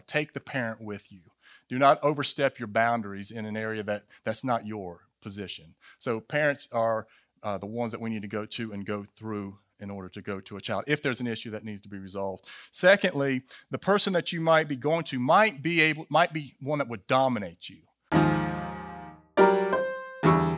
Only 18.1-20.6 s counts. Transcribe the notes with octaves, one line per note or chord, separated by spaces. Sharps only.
D#2 G#2 F3
F#3 G3 G4 A#4 D5
C5
E2 D3 G3 C#6 E6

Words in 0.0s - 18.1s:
Take the parent with you. Do not overstep your boundaries in an area that, that's not your position. So, parents are uh, the ones that we need to go to and go through in order to go to a child if there's an issue that needs to be resolved. Secondly, the person that you might be going to might be able might be one that would dominate you.